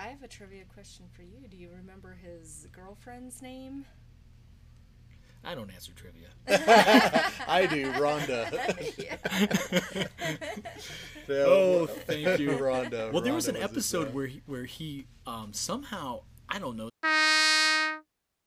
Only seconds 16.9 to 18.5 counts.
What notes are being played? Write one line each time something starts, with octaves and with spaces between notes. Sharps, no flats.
D#4